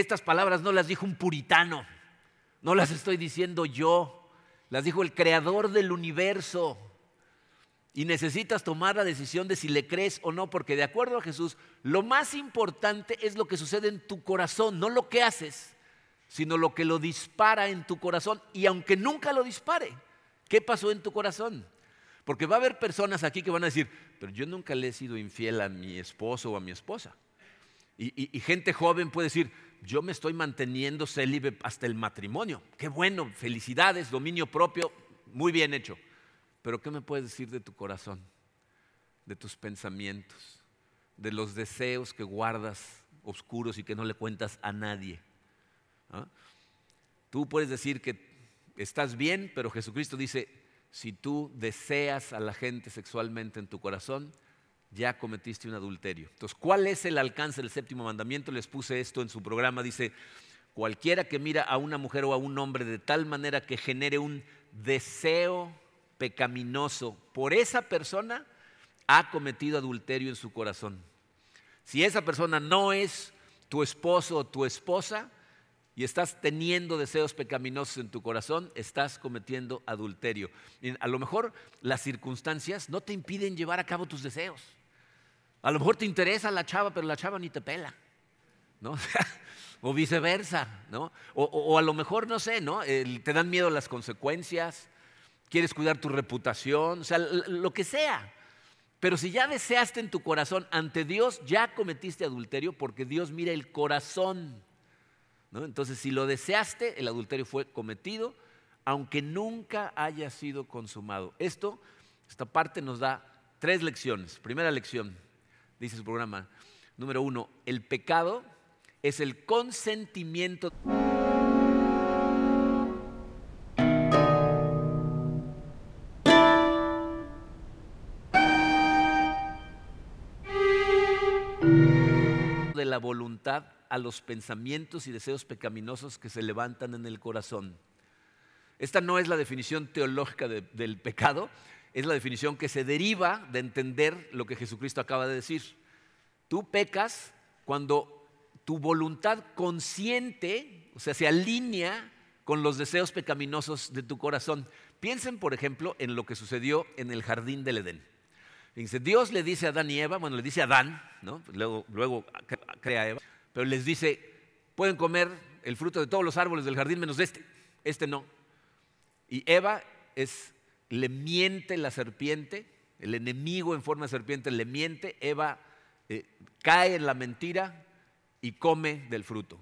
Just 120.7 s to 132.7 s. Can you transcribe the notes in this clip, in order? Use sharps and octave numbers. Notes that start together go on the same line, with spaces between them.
G#3 A#3 C4 C#4 F#4
B2 D#3 E5
D3 D#4 G#5 D#6
D4 E4 D5
D#4 G5
G4 G#4
B2 D3 E3 E4 A#4